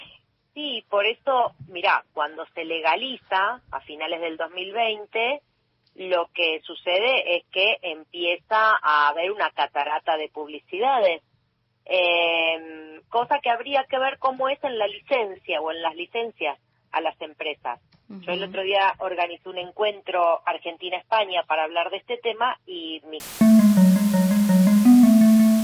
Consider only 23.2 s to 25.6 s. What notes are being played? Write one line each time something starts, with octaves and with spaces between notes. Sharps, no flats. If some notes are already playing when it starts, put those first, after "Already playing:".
A3
G#3
F#3
G#3
F#3
G#3
F#3
G#3
B3
A3
A3
A3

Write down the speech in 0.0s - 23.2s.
Sí, por eso, mira, cuando se legaliza a finales del 2020, lo que sucede es que empieza a haber una catarata de publicidades, eh, cosa que habría que ver cómo es en la licencia o en las licencias a las empresas. Yo el otro día organizé un encuentro Argentina-España para hablar de este tema y mi